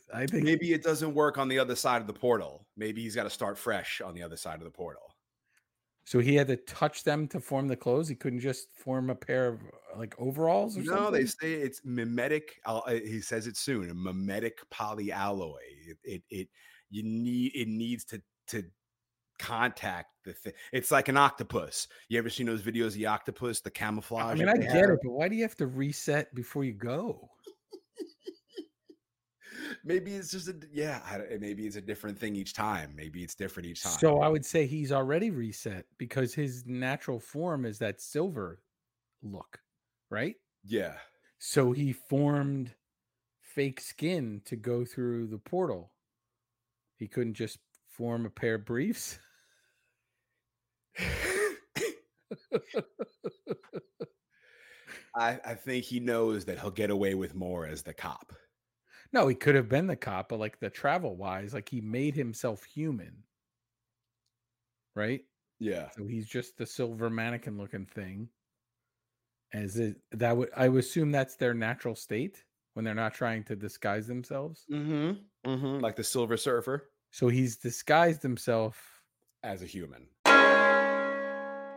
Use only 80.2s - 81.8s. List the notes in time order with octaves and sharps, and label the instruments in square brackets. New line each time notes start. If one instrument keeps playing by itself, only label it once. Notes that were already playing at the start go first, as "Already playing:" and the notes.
[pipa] D#3 G#3 C#4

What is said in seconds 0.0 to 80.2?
I think maybe it doesn't work on the other side of the portal. Maybe he's got to start fresh on the other side of the portal. so. He had to touch them to form the clothes. He couldn't just form a pair of like overalls or No, something. they say it's mimetic. uh, He says it soon. A mimetic polyalloy. It, it it you need it needs to to contact the thing. It's like an octopus. You ever seen those videos of the octopus, the camouflage? I mean, I get have? it, but why do you have to reset before you go? Maybe it's just a yeah. Maybe it's a different thing each time. Maybe it's different each time. So I would say he's already reset because his natural form is that silver look, right? yeah, So he formed fake skin to go through the portal. He couldn't just form a pair of briefs. I I think he knows that he'll get away with more as the cop. No, he could have been the cop, but like the travel wise, like he made himself human. Right? Yeah, So he's just the silver mannequin looking thing. As it that would I would assume that's their natural state when they're not trying to disguise themselves. mm-hmm. Mm-hmm. Like the Silver Surfer So he's disguised himself as a human.